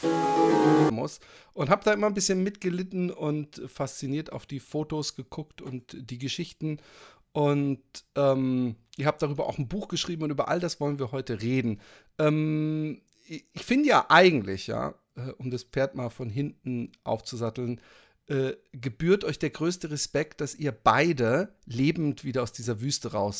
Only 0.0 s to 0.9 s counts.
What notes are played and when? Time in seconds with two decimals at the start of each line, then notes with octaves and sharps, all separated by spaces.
0.03 E3 G#3 C#4
0.23 G#3
0.36 E3 A4 D5
0.49 G#3 D#4 F#4 C5
0.62 D3 D#3
0.76 D4 F4 G4